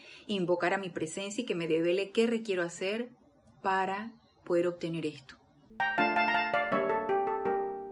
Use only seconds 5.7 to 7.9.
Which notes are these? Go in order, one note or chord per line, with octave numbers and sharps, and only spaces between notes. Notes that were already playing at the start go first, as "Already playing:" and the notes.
Already playing: A3
G5 A#5
A3 D4 F4 F5 A5
F5 A5
A#5
F5 A5
D5 F5
G3 A#3 D4 C#5 E5
A4
G4
A4
G3 A#3 D4 G4 A#4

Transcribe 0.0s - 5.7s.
invocar a mi presencia y que me devele qué requiero hacer para poder obtener esto.